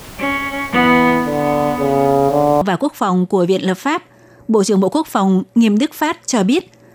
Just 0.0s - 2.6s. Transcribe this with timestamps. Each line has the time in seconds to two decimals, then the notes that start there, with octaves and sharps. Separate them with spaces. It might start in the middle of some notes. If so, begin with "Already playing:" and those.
0.19 C#4
0.72 E3 B3
1.26 D3 B3
1.79 C#3
2.32 D3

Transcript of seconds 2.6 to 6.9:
và Quốc phòng của Viện Lập pháp, Bộ trưởng Bộ Quốc phòng Nghiêm Đức Phát cho biết